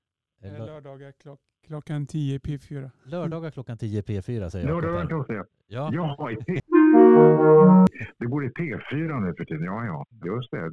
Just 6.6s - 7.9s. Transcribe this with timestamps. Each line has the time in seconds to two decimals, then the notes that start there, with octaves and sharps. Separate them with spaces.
6.71 D#4 F4
6.92 A#3 F#4
7.14 D#3
7.37 D#3
7.58 F#3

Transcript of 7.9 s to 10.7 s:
det går i P4 nu för tiden. Ja, ja, just det.